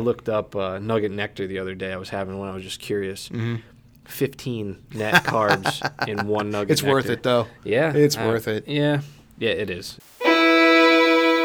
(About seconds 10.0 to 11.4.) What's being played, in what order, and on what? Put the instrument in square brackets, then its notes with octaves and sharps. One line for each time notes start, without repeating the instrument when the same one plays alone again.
[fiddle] E4 B4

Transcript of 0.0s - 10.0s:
I looked up uh, Nugget Nectar the other day. I was having one. I was just curious. Mm-hmm. 15 net carbs in one nugget. It's worth it though. Yeah, It's uh, worth it. Yeah, Yeah, it is.